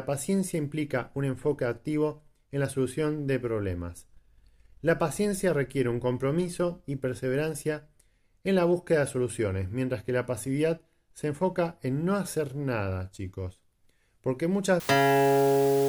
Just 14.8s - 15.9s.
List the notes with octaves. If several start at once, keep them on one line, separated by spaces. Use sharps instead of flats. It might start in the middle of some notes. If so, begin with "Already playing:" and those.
C#3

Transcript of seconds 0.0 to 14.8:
paciencia implica un enfoque activo en la solución de problemas. La paciencia requiere un compromiso y perseverancia en la búsqueda de soluciones, mientras que la pasividad se enfoca en no hacer nada, chicos. Porque muchas